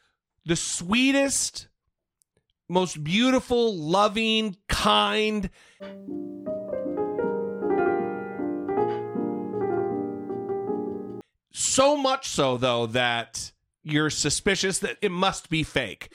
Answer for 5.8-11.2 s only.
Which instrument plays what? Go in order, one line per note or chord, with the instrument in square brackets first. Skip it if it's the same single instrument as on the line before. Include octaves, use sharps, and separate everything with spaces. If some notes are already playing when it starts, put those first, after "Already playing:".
Already playing: [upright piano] G3 D5
D4 F4
G3 D#5
D5
C5
D4 F4
G#4
A#4
G3 G#4
D4 F4 G#4
G4
F4
G4
G3
D4 F4
G4
A#2 G#4
G3 A#3 D4 F4
A#2 G#4
G4
F4
G4
G3 A#3 D4 F4
A#2 G4
G4
G3 A#3 D4 F4 G#4
G4
A#2